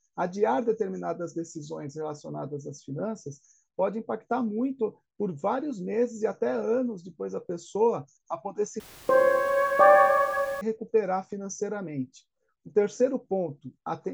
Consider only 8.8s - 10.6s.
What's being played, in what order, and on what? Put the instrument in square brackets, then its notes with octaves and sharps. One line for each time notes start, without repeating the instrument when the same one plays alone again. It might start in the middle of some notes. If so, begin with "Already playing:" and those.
[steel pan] C5 [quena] C#5
[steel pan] D5 G5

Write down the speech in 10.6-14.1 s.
recuperar financeiramente. O terceiro ponto,